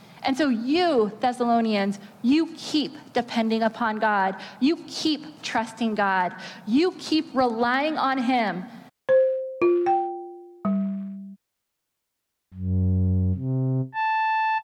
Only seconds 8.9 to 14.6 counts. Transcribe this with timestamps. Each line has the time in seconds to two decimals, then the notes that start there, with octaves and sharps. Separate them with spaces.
9.09 C5
9.62 F4
9.86 G5
10.65 G3
12.54 F#2
13.35 C3
13.94 A5